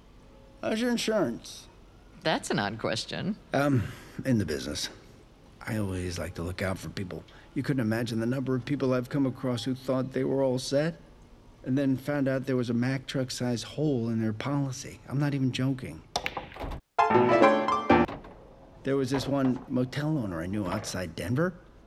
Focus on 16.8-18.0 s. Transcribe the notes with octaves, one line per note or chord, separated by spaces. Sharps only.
F5 G#5 A5 C6
A1 B2
E4 F4 D5 E5
A3 D4 C#5 G5 C6
C6 D6
E2 A#2 D4 G5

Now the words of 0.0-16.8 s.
How's your insurance? That's an odd question. Um, in the business. I always like to look out for people. You couldn't imagine the number of people I've come across who thought they were all set and then found out there was a Mack truck sized hole in their policy. I'm not even joking.